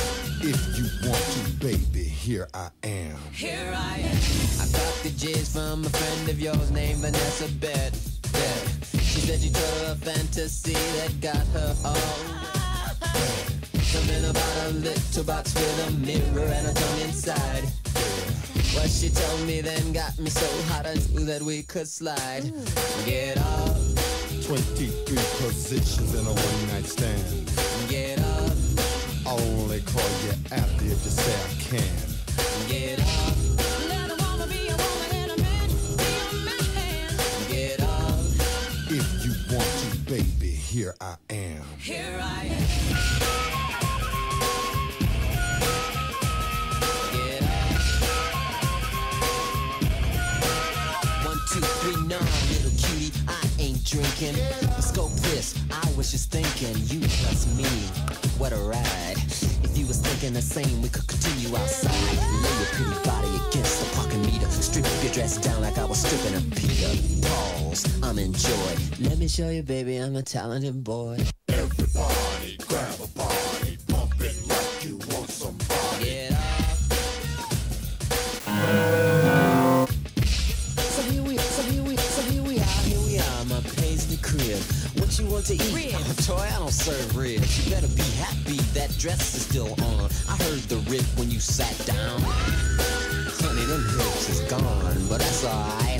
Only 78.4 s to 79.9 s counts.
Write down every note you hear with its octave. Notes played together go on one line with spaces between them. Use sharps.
G#2 G#3
E3 G3
G#3
G#2
E3
D#3
F2 F#3
F2 G3
C3